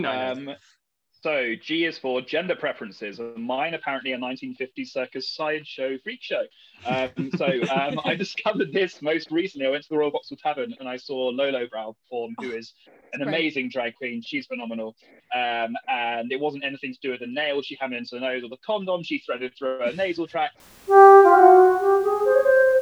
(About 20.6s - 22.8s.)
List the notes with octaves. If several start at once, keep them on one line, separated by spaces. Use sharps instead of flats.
G4
F4
F#4
G4
G#4
C5
C#5
C5
C5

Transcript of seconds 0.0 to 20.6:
no, um, so G is for gender preferences. Mine apparently a 1950s circus sideshow freak show. Um, so um, I discovered this most recently. I went to the Royal Vauxhall Tavern and I saw Lolo Brow perform, who is an Great. amazing drag queen. She's phenomenal. Um, and it wasn't anything to do with the nail she hammered into the nose or the condom she threaded through her nasal tract.